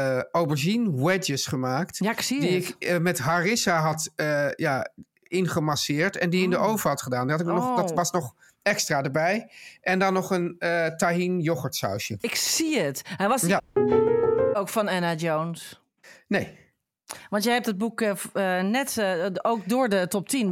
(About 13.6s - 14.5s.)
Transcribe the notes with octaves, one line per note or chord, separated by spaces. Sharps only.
B2 G#4
A4
A#4
A4
C5